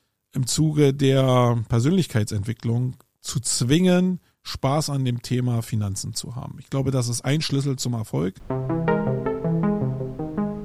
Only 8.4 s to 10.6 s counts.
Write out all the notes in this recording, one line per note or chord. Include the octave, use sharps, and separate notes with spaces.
C3
E3
G#3 A#4
C3
C3 A4
E3
G#3
C3
C3
D#3
G#3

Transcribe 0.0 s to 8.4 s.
im Zuge der Persönlichkeitsentwicklung zu zwingen, Spaß an dem Thema Finanzen zu haben. Ich glaube, das ist ein Schlüssel zum Erfolg.